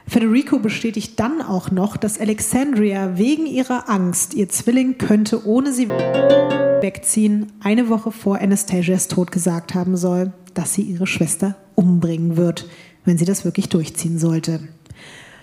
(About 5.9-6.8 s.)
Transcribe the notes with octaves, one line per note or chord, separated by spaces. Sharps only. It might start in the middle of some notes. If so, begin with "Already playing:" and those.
Already playing: C3 F3 A#3
G4 G5
C#4 C#5
D4 D5
C#4 C#5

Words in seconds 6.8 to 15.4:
wegziehen, eine Woche vor Anastasias Tod gesagt haben soll, dass sie ihre Schwester umbringen wird, wenn sie das wirklich durchziehen sollte.